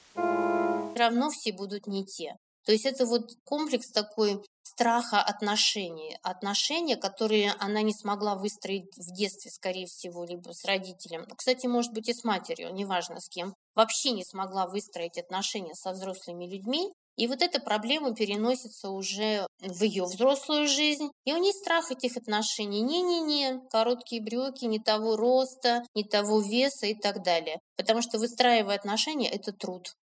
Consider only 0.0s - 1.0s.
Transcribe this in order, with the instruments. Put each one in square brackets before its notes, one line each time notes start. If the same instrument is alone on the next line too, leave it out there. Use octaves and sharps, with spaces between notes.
[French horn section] A2 G#3 E4 [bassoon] F4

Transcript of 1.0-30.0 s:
равно все будут не те. То есть это вот комплекс такой страха отношений. Отношения, которые она не смогла выстроить в детстве, скорее всего, либо с родителем. Кстати, может быть и с матерью, неважно с кем. Вообще не смогла выстроить отношения со взрослыми людьми. И вот эта проблема переносится уже в ее взрослую жизнь. И у нее страх этих отношений. Не-не-не, короткие брюки, не того роста, не того веса и так далее. Потому что выстраивая отношения– это труд.